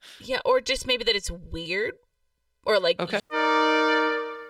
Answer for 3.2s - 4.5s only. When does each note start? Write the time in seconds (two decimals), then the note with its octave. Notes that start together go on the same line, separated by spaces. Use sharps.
3.32 D#4 A#4 D5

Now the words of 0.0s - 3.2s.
yeah or just maybe that it's weird or like Okay.